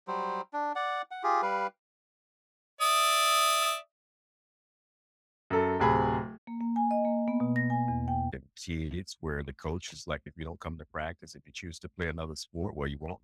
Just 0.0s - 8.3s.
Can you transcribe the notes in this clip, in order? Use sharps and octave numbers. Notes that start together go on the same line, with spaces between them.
F#3 G3 C5
D4
D5 F#5
F#5
F4 G4 G#4
G3 B4 F5
D5 E5 D#6
F#2 A4
D1 C3 G#4 B5
A#3
A#3
G#5
D#5
A#3
B3
B2
A#6
G#5
E2
G5